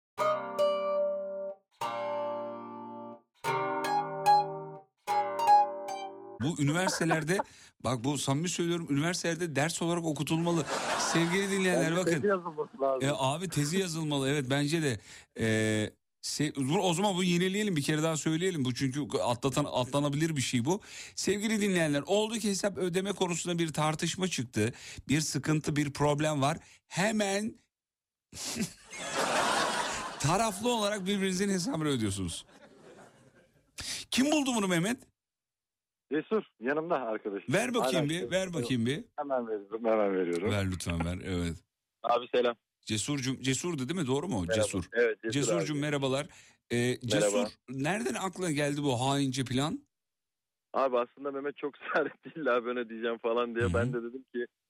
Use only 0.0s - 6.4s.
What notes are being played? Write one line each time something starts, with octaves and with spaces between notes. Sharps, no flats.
C3 G3 A#3 D#5
D5
A#2 G3 A#3 D4 A#5
C3 D#3 G3
G#5
G#5
A#2 G3 D4 G#5
A#5
G#5
G5